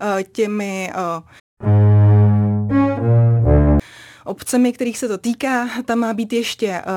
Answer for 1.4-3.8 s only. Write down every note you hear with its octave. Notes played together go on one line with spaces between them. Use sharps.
G#2
C#4
A#2
D2